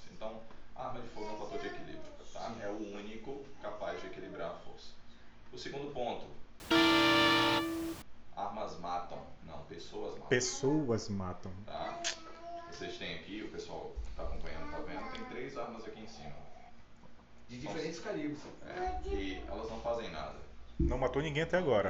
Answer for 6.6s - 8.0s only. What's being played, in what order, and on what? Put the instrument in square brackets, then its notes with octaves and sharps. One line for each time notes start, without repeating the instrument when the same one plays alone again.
[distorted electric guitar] D4 A#4 [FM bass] E4 [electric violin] D5